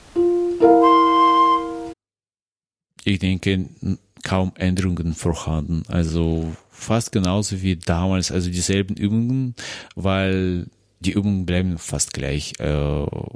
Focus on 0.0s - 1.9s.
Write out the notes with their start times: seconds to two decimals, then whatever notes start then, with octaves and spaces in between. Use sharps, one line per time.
0.16 F4
0.60 E4 A#4 F5
0.82 C6